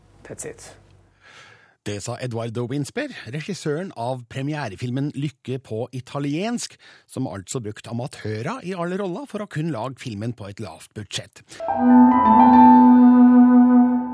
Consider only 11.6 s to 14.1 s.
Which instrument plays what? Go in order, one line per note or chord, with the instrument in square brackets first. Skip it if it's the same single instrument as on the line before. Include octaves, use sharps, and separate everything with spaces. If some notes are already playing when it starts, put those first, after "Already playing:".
Already playing: [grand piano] E5
G5
[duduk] B3
[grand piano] A5
[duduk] C4
[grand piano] B5
[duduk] A3 [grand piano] A5
[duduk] B3
[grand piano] G5
A5